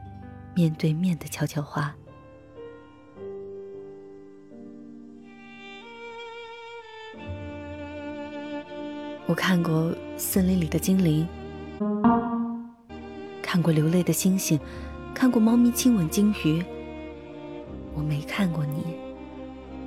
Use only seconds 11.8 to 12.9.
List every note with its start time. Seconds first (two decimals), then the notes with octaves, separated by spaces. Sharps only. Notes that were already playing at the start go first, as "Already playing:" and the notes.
Already playing: G#3
12.04 A#3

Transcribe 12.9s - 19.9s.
看过流泪的星星，看过猫咪亲吻鲸鱼。我没看过你。